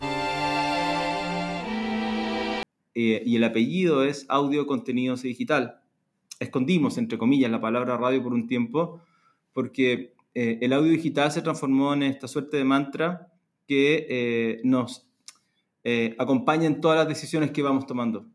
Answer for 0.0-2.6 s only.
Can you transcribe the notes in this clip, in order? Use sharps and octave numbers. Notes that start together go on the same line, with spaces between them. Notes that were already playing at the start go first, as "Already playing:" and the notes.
Already playing: C#3 D4 G4 C5 F5 A5
D3
E3
F3
A3 B3 E4 G4 A#4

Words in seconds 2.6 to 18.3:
eh, y el apellido es Audio Contenidos y Digital. Escondimos, entre comillas, la palabra radio por un tiempo porque eh, el audio digital se transformó en esta suerte de mantra que nos eh, acompañen todas las decisiones que vamos tomando.